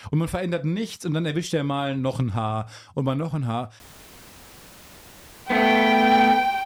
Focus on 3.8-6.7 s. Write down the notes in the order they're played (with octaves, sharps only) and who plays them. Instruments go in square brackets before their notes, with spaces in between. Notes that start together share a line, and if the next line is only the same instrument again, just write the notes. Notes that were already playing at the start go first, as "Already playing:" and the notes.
[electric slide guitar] A3 B3 [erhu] G5